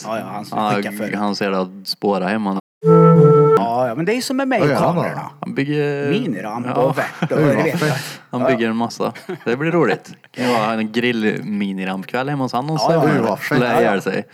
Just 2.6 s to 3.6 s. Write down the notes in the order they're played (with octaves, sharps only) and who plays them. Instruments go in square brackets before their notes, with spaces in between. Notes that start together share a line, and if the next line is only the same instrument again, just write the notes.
[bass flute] E3 [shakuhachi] A4
[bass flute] D3 [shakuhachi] A4
[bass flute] D3